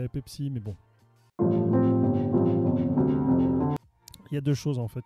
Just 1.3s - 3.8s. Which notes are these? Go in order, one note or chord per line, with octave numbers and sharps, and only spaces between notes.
A1 G2 F3 A3 F4
A2 F3 C4 G4
G1 G2 G3
A1 G2 F3 C4 F4
G1 F2 D3
D2 C3 G3
F1 F2 C3
D3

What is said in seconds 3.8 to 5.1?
Il y a deux choses en fait